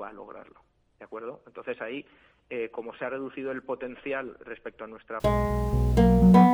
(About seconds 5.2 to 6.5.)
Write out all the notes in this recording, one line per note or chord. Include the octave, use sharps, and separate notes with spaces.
B1 G#3
B1
B1
F#3 A#3
F#3
B3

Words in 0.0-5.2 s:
va a lograrlo, ¿de acuerdo? Entonces ahí eh, como se ha reducido el potencial respecto a nuestra